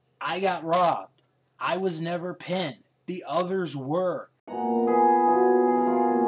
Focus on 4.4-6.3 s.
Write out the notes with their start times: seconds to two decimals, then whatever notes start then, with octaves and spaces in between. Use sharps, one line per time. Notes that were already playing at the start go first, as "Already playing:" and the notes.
4.47 A#2 G#3 B3 F#5 A#5
4.77 A#4
4.87 G#4 B4
5.27 B2 F#3 B3 F4 G#4
5.67 G#4
5.77 A#4
5.87 F4 G#4
6.08 B2 F#3 A#3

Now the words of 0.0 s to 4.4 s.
I got robbed. I was never pinned. The others were.